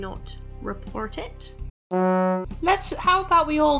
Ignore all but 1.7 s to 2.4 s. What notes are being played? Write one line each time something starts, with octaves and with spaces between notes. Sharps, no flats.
F#3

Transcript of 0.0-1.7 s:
not report it?